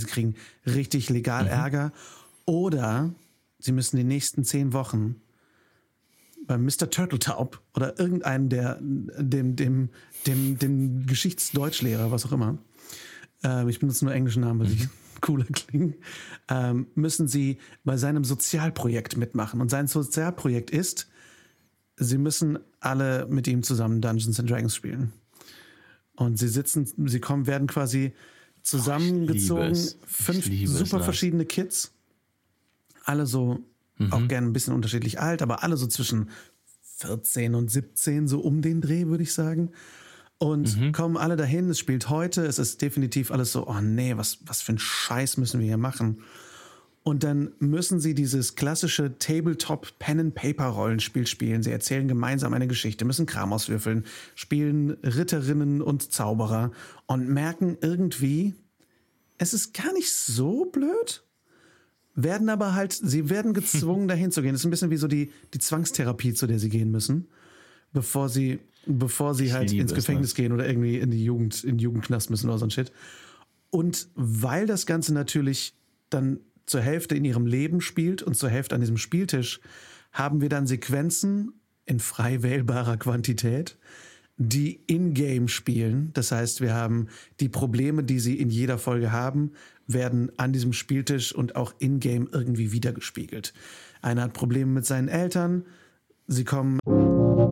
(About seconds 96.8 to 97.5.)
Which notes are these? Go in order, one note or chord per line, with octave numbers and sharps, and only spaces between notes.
C#2 G#2 C#3 F3
A#2
A#2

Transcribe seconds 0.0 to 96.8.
sie kriegen richtig legal Ärger, oder sie müssen die nächsten zehn Wochen beim Mr. Turtletaub oder irgendeinem der, dem, dem, dem, dem Geschichtsdeutschlehrer, was auch immer, ähm, ich benutze nur englischen Namen, weil sie cooler klingen, ähm, müssen sie bei seinem Sozialprojekt mitmachen. Und sein Sozialprojekt ist, sie müssen alle mit ihm zusammen Dungeons and Dragons spielen. Und sie sitzen, sie kommen, werden quasi zusammengezogen. Ich fünf super Lars. verschiedene Kids, alle so auch gerne ein bisschen unterschiedlich alt, aber alle so zwischen 14 und 17, so um den Dreh, würde ich sagen. Und kommen alle dahin, es spielt heute, es ist definitiv alles so, oh nee, was, was für ein Scheiß müssen wir hier machen? Und dann müssen sie dieses klassische Tabletop-Pen-and-Paper-Rollenspiel spielen. Sie erzählen gemeinsam eine Geschichte, müssen Kram auswürfeln, spielen Ritterinnen und Zauberer und merken irgendwie, es ist gar nicht so blöd. Werden aber halt, sie werden gezwungen, dahin zu gehen. Das ist ein bisschen wie so die, die Zwangstherapie, zu der sie gehen müssen, bevor sie, bevor sie halt liebe ins Gefängnis Lars. gehen oder irgendwie in die Jugend, in den Jugendknast müssen oder so ein Shit. Und weil das Ganze natürlich dann zur Hälfte in ihrem Leben spielt und zur Hälfte an diesem Spieltisch, haben wir dann Sequenzen in frei wählbarer Quantität, die in-game spielen. Das heißt, wir haben die Probleme, die sie in jeder Folge haben, werden an diesem Spieltisch und auch in-game irgendwie wiedergespiegelt. Einer hat Probleme mit seinen Eltern, sie kommen